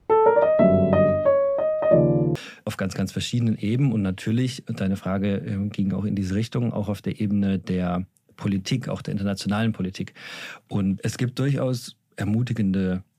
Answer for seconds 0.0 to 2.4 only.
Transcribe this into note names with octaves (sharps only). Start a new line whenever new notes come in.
A4
A#4
D5
D#5
G1 F#2 D3 G3 E5
D#5
C#5
D#5
D#5
D#2 C#3 F3 D5